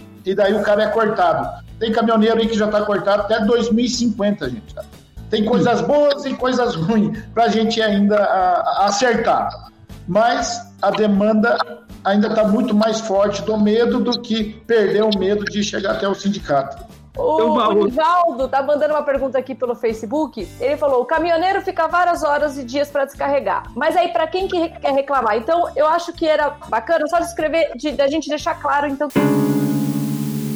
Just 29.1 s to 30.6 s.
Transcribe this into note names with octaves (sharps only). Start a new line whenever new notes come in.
D2 C#3 G#3 D4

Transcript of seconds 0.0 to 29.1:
e daí o cara é cortado. Tem caminhoneiro aí que já está cortado até 2050, gente. Tem coisas boas e coisas ruins para a gente ainda a, a acertar mas a demanda ainda está muito mais forte do medo do que perder o medo de chegar até o sindicato. O Rivaldo tá mandando uma pergunta aqui pelo Facebook. Ele falou: o caminhoneiro fica várias horas e dias para descarregar. Mas aí, para quem que quer reclamar? Então, eu acho que era bacana só descrever, de, de gente deixar claro, então, o